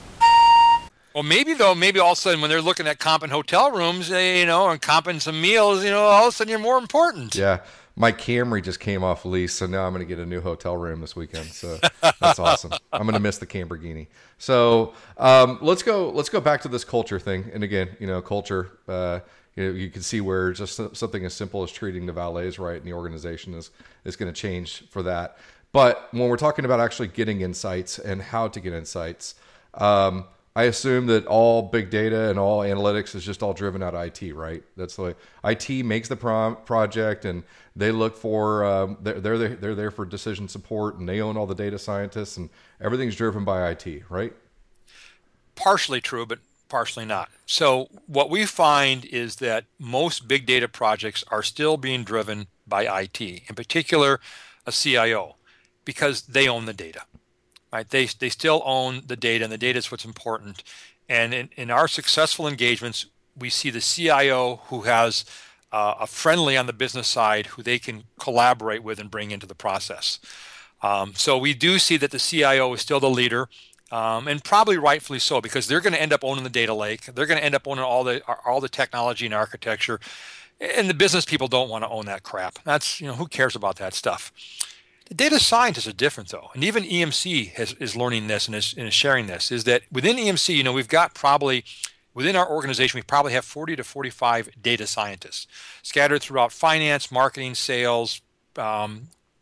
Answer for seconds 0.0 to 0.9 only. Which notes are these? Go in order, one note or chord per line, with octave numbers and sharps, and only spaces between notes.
A#5